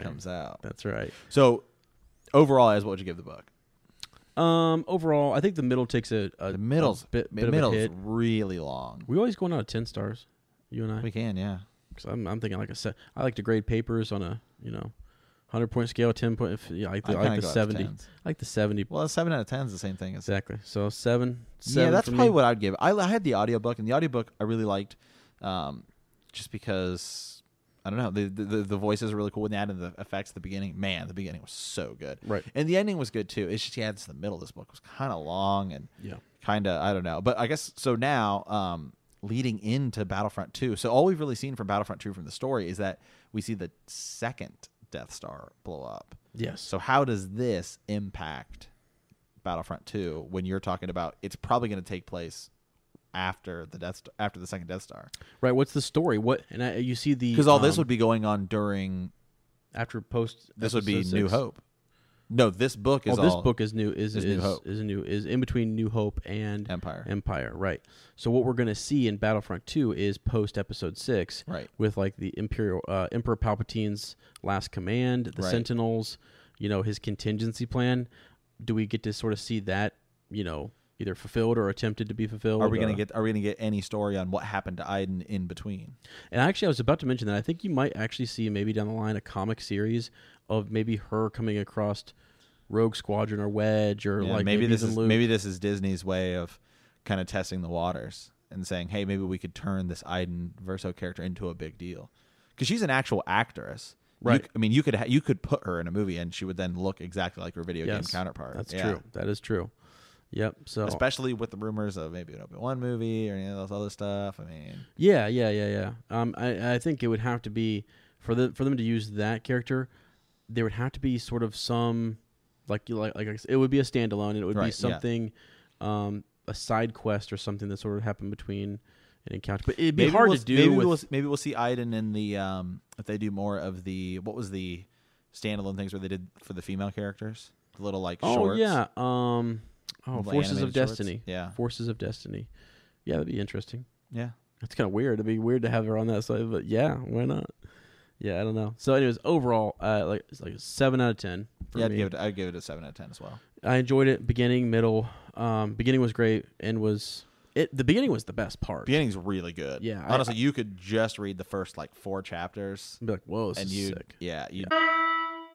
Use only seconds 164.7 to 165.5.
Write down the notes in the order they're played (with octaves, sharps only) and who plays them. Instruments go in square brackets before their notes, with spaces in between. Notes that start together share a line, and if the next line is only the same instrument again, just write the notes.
[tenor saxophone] E4